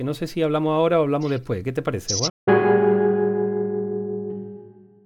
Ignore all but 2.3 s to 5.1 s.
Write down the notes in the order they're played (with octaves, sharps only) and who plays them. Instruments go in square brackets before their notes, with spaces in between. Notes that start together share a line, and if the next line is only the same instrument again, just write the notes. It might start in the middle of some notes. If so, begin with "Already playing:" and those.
[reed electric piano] A2 G3 F#4 G#4 G#5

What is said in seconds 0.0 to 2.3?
no sé si hablamos ahora o hablamos después. ¿Qué te parece, Juan?